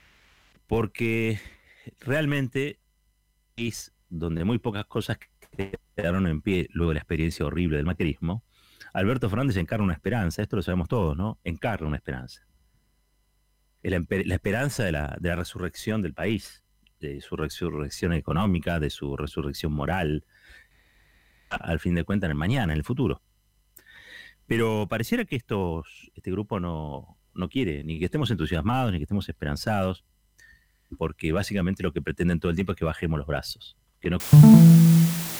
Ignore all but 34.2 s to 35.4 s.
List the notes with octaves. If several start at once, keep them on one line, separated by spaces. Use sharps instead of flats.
D3
A3
E3